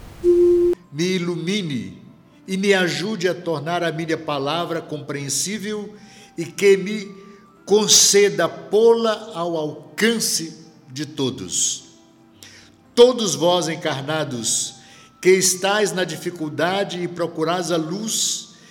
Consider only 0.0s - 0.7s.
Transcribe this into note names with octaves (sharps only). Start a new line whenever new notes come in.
F4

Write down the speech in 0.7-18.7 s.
me ilumine e me ajude a tornar a minha palavra compreensível e que me conceda pô-la ao alcance de todos. Todos vós encarnados, que estáis na dificuldade e procurais a luz,